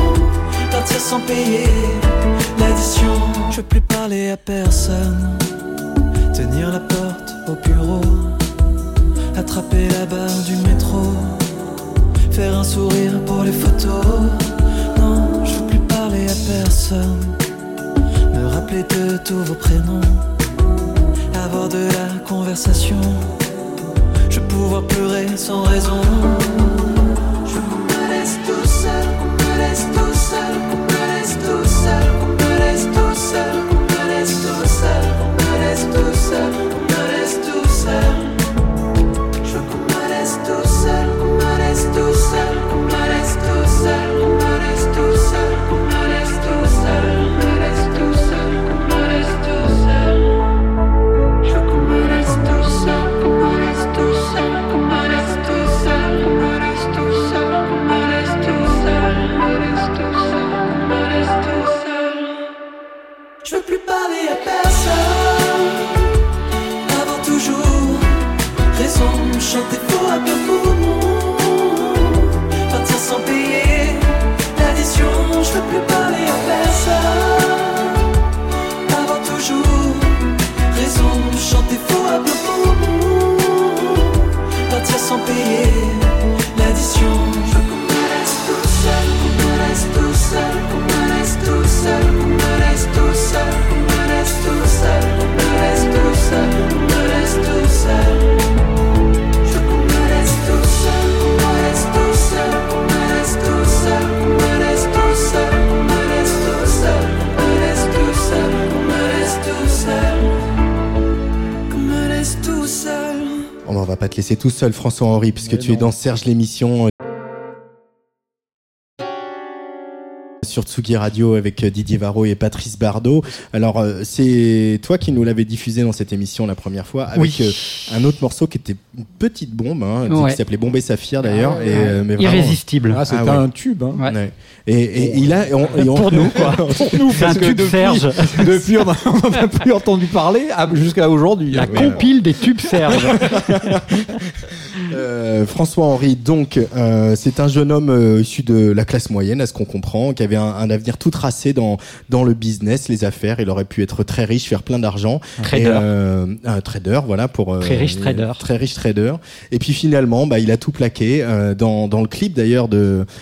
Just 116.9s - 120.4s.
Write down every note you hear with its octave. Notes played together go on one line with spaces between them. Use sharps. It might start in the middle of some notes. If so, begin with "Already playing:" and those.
C3 A3 A#3
C#4 D4 F#4 G4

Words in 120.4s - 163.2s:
sur Tsugi Radio avec euh, Didier Varro et Patrice Bardot. Alors, euh, c'est toi qui nous l'avais diffusé dans cette émission la première fois, avec Oui. un autre morceau qui était une petite bombe, hein, Ouais. qui s'appelait Bombe et Saphir d'ailleurs. Ah, euh, vraiment- Irrésistible. Ah, c'était Ah ouais. un tube. Hein. Ouais. Ouais. Et, et il a, et on- et on- Pour nous, quoi. Pour nous, C'est un que tube depuis, Serge. depuis on n'en a plus entendu parler ah, jusqu'à aujourd'hui. La Ouais. compile des tubes Serge. Euh, François Henri, donc, euh, c'est un jeune homme euh, issu de la classe moyenne, à ce qu'on comprend, qui avait un, un avenir tout tracé dans dans le business, les affaires. Il aurait pu être très riche, faire plein d'argent. Trader. Et, euh, un trader, voilà pour euh, Très riche trader. Très riche trader. Et puis finalement, bah, il a tout plaqué euh, dans dans le clip d'ailleurs de